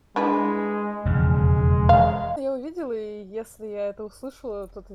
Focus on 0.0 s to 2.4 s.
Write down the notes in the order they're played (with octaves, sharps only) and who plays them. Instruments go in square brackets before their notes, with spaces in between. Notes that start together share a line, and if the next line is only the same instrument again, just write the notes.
[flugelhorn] G#3 [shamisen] D4 E4 B4
[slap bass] E1 F2 C#3 [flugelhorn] G#3
[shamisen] F5